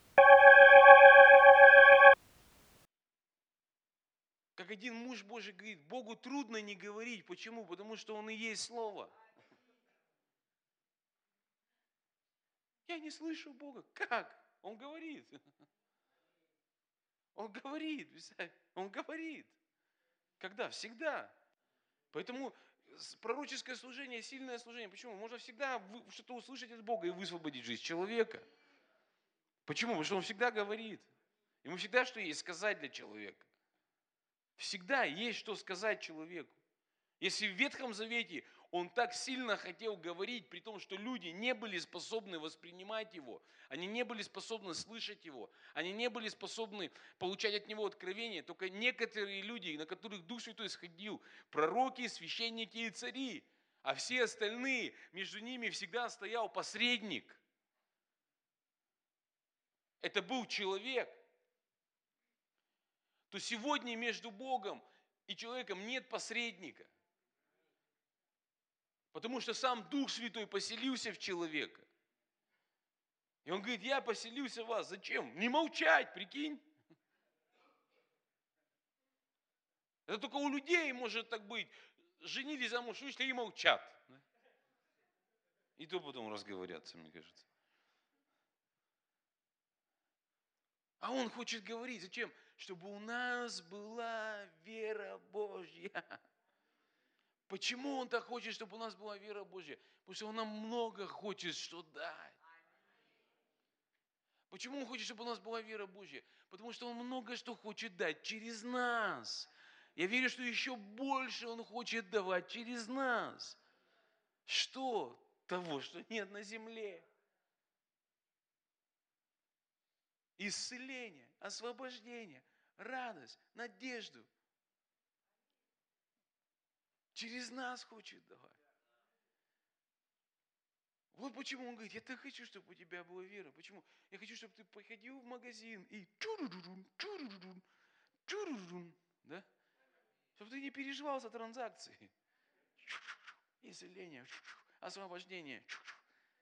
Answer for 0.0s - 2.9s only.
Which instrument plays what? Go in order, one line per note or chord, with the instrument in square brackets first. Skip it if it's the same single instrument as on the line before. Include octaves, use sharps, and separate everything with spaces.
[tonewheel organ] C#5 G5 G#5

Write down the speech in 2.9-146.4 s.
Как один муж Божий говорит, Богу трудно не говорить. Почему? Потому что Он и есть Слово. Я не слышу Бога. Как? Он говорит. Он говорит, он говорит. Когда? Всегда. Поэтому пророческое служение, сильное служение. Почему? Можно всегда что-то услышать от Бога и высвободить жизнь человека. Почему? Потому что Он всегда говорит. Ему всегда что есть сказать для человека. Всегда есть что сказать человеку. Если в Ветхом Завете он так сильно хотел говорить, при том, что люди не были способны воспринимать его, они не были способны слышать его, они не были способны получать от него откровение, только некоторые люди, на которых Дух Святой сходил, пророки, священники и цари, а все остальные, между ними всегда стоял посредник. Это был человек. То сегодня между Богом и человеком нет посредника. Потому что сам Дух Святой поселился в человека. И он говорит, я поселился в вас. Зачем? Не молчать, прикинь. Это только у людей может так быть. Женились замуж, вышли и молчат. И то потом разговорятся, мне кажется. А он хочет говорить. Зачем? Чтобы у нас была вера Божья. Почему Он так хочет, чтобы у нас была вера Божья? Потому что Он нам много хочет что дать. Почему Он хочет, чтобы у нас была вера Божья? Потому что Он много что хочет дать через нас. Я верю, что еще больше Он хочет давать через нас. Что? Того, что нет на земле. Исцеление, освобождение, радость, надежду. Через нас хочет давать. Вот почему он говорит, я так хочу, чтобы у тебя была вера. Почему? Я хочу, чтобы ты приходил в магазин и чурурун, чурурун, чурурун, да? Чтобы ты не переживал за транзакции. Исцеление, освобождение.